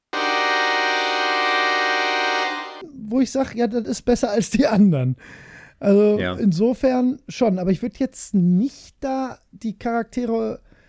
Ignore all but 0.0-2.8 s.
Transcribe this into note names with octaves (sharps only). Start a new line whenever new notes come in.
D4 D#4 F#4 G4 A#4 C5